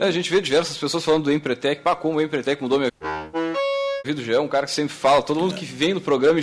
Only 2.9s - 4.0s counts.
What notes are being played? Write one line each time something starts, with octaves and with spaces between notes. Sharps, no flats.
D#2
E3
C#5